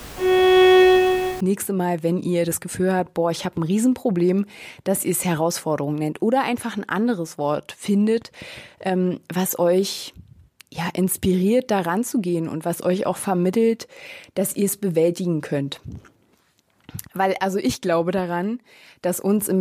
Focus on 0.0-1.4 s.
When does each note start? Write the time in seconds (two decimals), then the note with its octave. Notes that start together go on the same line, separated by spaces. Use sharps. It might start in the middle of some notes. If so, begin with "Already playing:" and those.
0.20 F#4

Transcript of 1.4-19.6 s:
nächste Mal, wenn ihr das Gefühl habt, boah, ich habe ein Riesenproblem, dass ihr es Herausforderung nennt oder einfach ein anderes Wort findet, ähm, was euch ja, inspiriert, daran zu gehen und was euch auch vermittelt, dass ihr es bewältigen könnt. Weil, also ich glaube daran, dass uns im